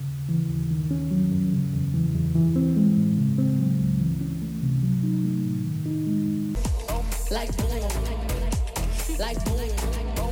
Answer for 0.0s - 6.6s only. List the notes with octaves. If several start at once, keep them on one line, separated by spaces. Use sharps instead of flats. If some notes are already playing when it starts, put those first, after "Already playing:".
Already playing: C#3
D#2
E3
D#2
D#3
C#4
F#3
F#2
C#3
E2
E3
E2
E3
C4
G#3
A2
C#3
C4
F#3
C#2
E3
C#4
A3
C3
F#3
D#4
A3
A2
D#3
D#4
G#3
F#2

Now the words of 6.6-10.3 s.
Like boom. Like boom.